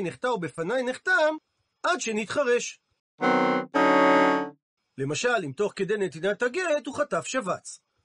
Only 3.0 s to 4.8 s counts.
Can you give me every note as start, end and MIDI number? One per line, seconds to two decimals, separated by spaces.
3.22 3.59 51
3.22 3.59 54
3.22 3.59 59
3.22 3.59 60
3.75 4.45 50
3.75 4.45 54
3.75 4.45 61
3.75 4.45 63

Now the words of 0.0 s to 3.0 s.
נחתה ובפניי נחתם, עד שנתחרש.